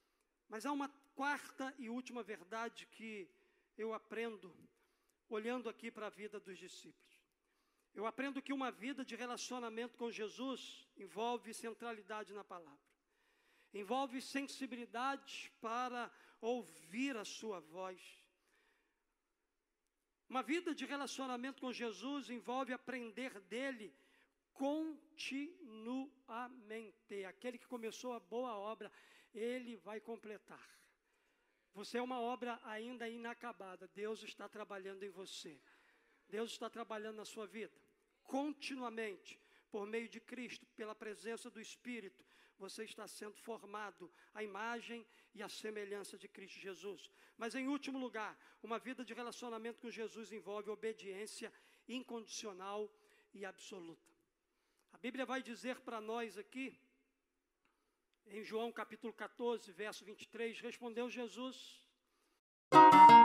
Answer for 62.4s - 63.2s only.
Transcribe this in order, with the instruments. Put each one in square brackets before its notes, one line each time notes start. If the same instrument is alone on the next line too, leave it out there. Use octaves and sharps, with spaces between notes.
[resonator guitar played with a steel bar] D#4 F#4 C5
[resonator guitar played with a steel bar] F#3 D4 [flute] A#5
[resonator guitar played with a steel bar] A#3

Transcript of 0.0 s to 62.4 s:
Mas há uma quarta e última verdade que eu aprendo olhando aqui para a vida dos discípulos. Eu aprendo que uma vida de relacionamento com Jesus envolve centralidade na palavra, envolve sensibilidade para ouvir a Sua voz. Uma vida de relacionamento com Jesus envolve aprender dele continuamente. Aquele que começou a boa obra, ele vai completar. Você é uma obra ainda inacabada. Deus está trabalhando em você. Deus está trabalhando na sua vida, continuamente, por meio de Cristo, pela presença do Espírito, você está sendo formado à imagem e à semelhança de Cristo Jesus. Mas, em último lugar, uma vida de relacionamento com Jesus envolve obediência incondicional e absoluta. A Bíblia vai dizer para nós aqui, em João capítulo 14, verso 23, respondeu Jesus: